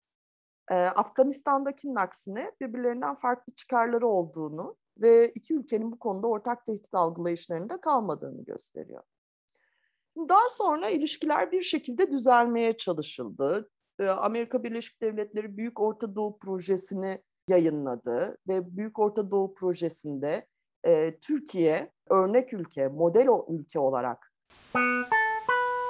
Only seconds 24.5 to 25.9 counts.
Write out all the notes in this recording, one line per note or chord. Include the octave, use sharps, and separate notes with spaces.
B3
A4
B4